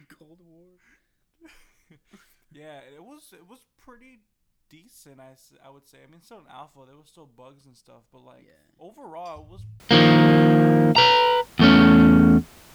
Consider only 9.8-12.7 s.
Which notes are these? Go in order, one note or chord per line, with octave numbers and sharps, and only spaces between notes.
D#3 F3 A#3
B4 A#5
E2 A3 C#4